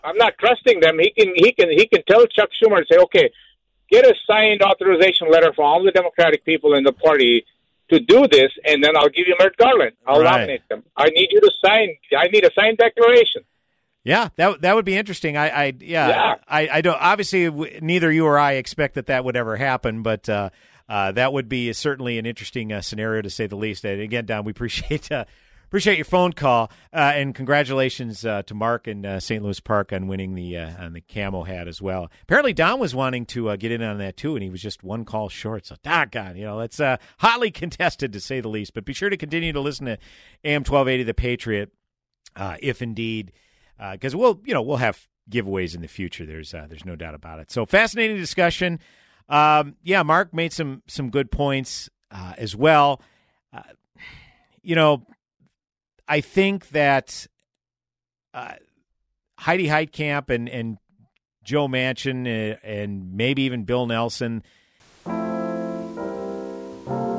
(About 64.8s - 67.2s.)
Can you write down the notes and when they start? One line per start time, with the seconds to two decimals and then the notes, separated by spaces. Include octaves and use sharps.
65.06 F3 A3 C4 E4
65.97 G3 C4 E4 A#4
66.87 C3 G3 A#3 F4 A4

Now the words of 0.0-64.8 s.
I'm not trusting them. He can. He can. He can tell Chuck Schumer and say, "Okay, get a signed authorization letter from all the Democratic people in the party to do this, and then I'll give you Merrick Garland. I'll Right. nominate them. I need you to sign. I need a signed declaration." Yeah, that that would be interesting. I, I yeah, Yeah. I, I don't. Obviously, neither you or I expect that that would ever happen, but uh, uh, that would be certainly an interesting uh, scenario to say the least. And again, Don, we appreciate uh, appreciate your phone call uh, and congratulations uh, to Mark and uh, St. Louis Park on winning the uh, on the camo hat as well. Apparently, Don was wanting to uh, get in on that too, and he was just one call short. So, doggone, you know, it's uh, hotly contested to say the least. But be sure to continue to listen to AM twelve eighty, the Patriot, if indeed because we'll you know we'll have giveaways in the future. There's there's no doubt about it. So fascinating discussion. Um, yeah, Mark made some some good points uh, as well. You know, I think that uh, Heidi Heitkamp and and Joe Manchin uh, and maybe even Bill Nelson,